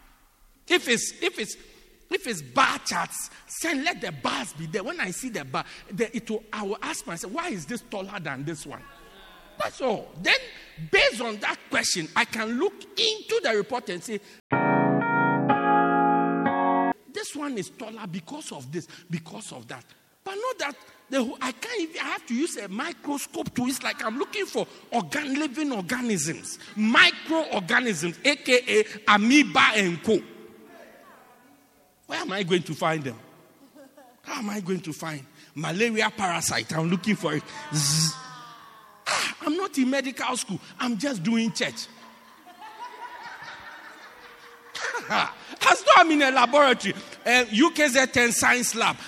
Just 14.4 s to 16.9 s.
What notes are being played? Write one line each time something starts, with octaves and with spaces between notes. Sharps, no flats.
C#3 E3 G3 B3 A#4
A#4
F3 A#3 C#4 G#4
F#3 A#3 C#4